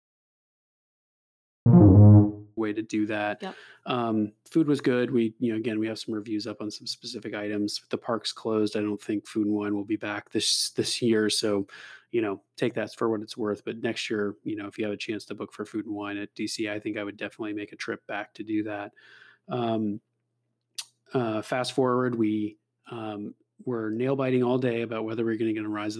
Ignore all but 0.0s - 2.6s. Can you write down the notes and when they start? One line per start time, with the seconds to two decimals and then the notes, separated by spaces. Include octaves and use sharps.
1.66 A#2
1.73 F3
1.80 G#2
1.87 F#2
1.94 G#2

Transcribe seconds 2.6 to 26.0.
way to do that. Yep. Um, food was good. We, you know, again, we have some reviews up on some specific items. The park's closed. I don't think Food and Wine will be back this this year. So, you know, take that for what it's worth. But next year, you know, if you have a chance to book for Food and Wine at DC, I think I would definitely make a trip back to do that. Um, uh, fast forward, we um, were nail biting all day about whether we are going to get a rise of